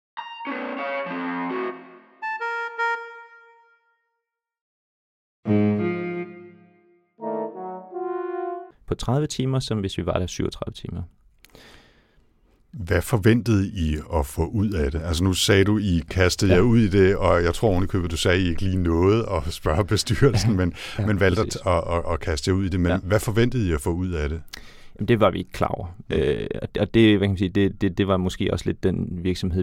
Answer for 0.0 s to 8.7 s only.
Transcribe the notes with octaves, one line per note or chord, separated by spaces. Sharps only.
A#5
B3 C#4
C#5 F5
F3 C4
A2 F#4
A5
A#4
A#4
G#2
F3
D#3 A3 A#3 E4 D5 A#5
F#3
F4 F#4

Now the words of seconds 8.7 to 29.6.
på 30 timer, som hvis vi var der 37 timer. Hvad forventede I at få ud af det? Altså nu sagde du, I kastede ja. jer ud i det, og jeg tror ovenikøbet, du sagde, I ikke lige nåede at spørge bestyrelsen, men, ja, men valgte at, at, at, at kaste jer ud i det. Men ja. hvad forventede I at få ud af det? Jamen, det var vi ikke klar over. Øh, og det, hvad kan man sige, det, det, det var måske også lidt den virksomhed,